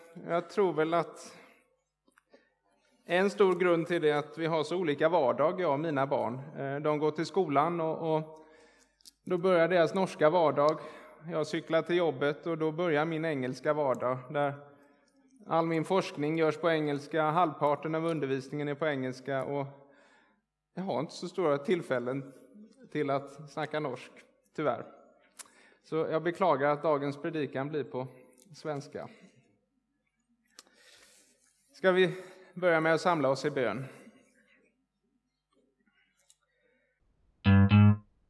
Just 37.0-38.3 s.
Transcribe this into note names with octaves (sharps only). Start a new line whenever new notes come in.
G2
G#2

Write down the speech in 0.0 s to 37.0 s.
jag tror väl att en stor grund till det är att vi har så olika vardag, jag och mina barn. Eh, de går till skolan och, och då börjar deras norska vardag. Jag cyklar till jobbet och då börjar min engelska vardag. Där all min forskning görs på engelska, halvparten av undervisningen är på engelska och jag har inte så stora tillfällen till att snacka norsk, tyvärr. Så jag beklagar att dagens predikan blir på svenska. Ska vi börja med att samla oss i bön.